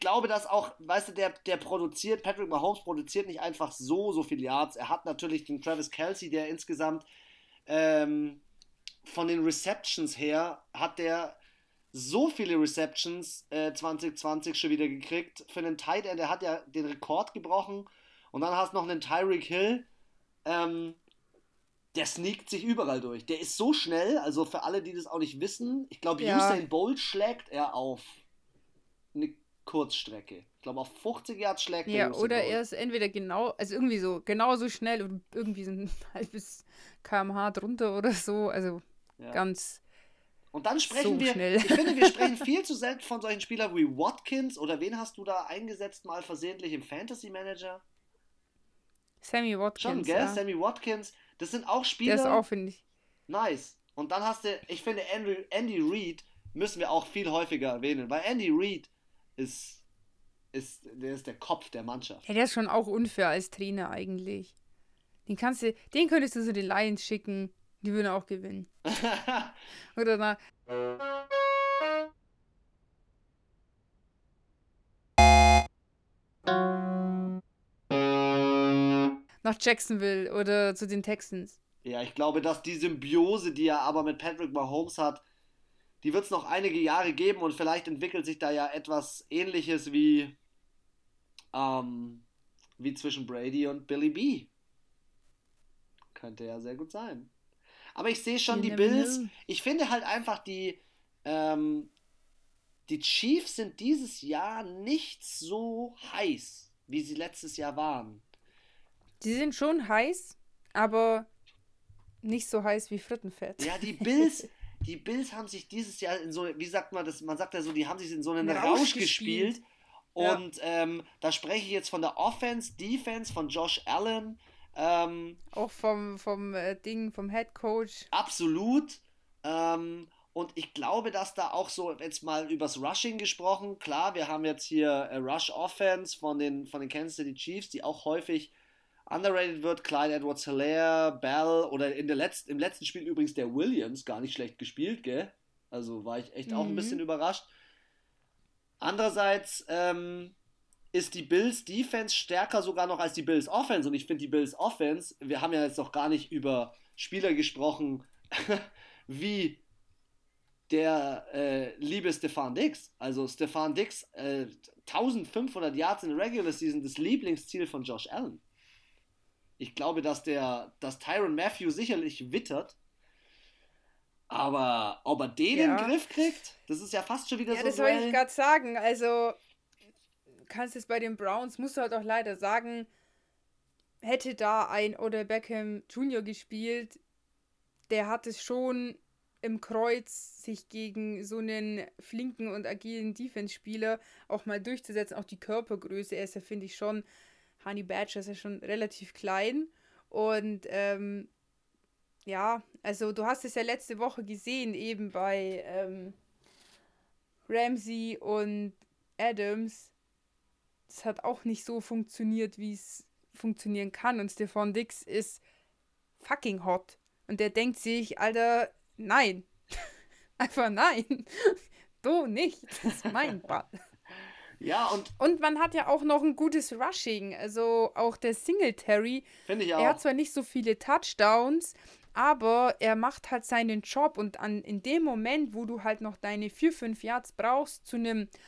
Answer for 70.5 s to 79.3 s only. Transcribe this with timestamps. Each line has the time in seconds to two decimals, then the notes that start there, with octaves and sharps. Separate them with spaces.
70.69 B2
70.99 C#4
71.31 C#5
71.80 D#4
75.18 D2 F5 G#5
76.47 F#3 F4 F#4 C#5
77.92 C#4 G#4